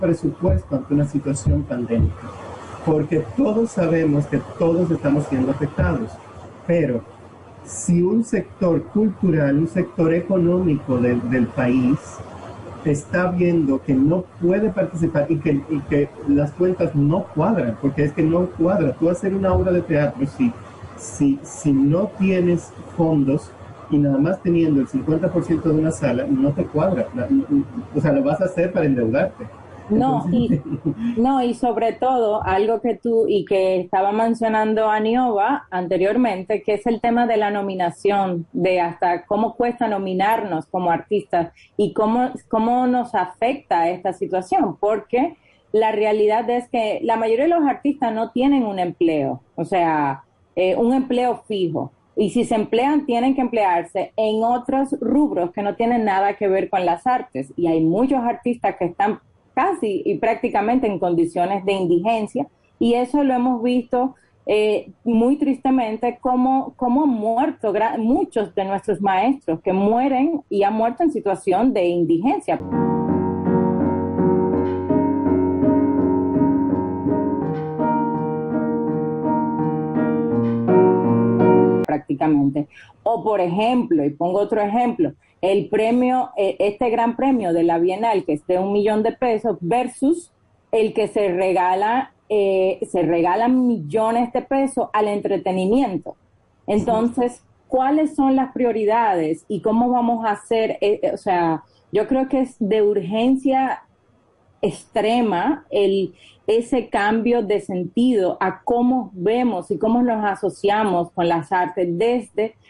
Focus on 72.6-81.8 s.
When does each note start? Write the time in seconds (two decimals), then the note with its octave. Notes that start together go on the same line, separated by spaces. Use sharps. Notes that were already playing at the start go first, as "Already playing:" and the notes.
Already playing: F#2 D#3 F#3
72.72 D#3 F#3 A#3
73.08 F#2
73.45 D#3 F#3 A#3
73.80 F#2
74.17 D#3 F#3 A#3
74.53 F#2
74.89 C#3 G#3 D#4
75.26 F#2
75.62 C#3 G#3 D#4
75.98 F#2
76.34 C#3 G#3 D#4
76.70 F#2
77.06 C#3 G#3 D#4
77.41 D#3
77.78 A#3 D#4 A#4
78.14 D#3
78.50 A#3 D#4 A#4
78.87 D#3
79.22 A#3 D#4 A#4
79.59 D#3
79.95 A#3 D#4 A#4
80.31 A#2
80.68 F#3 D#4 F#4 A#4
81.04 A#2
81.39 F#3 D#4 F#4 A#4